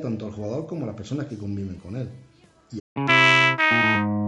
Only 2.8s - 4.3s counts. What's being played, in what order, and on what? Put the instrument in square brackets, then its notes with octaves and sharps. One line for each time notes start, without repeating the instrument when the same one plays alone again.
[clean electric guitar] C#3
[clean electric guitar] C3 [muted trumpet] E4
[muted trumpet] D#4
[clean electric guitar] A#2
A2
G#2